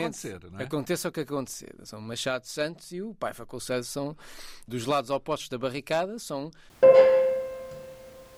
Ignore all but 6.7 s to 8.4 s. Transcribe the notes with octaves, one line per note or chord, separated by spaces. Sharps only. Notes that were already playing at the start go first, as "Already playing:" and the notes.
C5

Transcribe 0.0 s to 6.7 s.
acontecer. Não é? Aconteça o que acontecer. São o Machado dos Santos e o Paiva Colcedo são, dos lados opostos da barricada, são